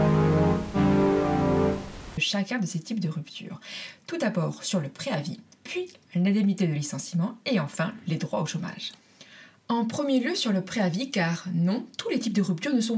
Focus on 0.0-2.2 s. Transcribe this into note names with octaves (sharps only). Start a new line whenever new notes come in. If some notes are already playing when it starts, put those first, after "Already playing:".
Already playing: F2 D#3 G#3
F2 D3 G3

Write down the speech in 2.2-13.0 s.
chacun de ces types de ruptures. Tout d'abord sur le préavis, puis l'indemnité de licenciement et enfin les droits au chômage. En premier lieu sur le préavis, car non, tous les types de ruptures ne sont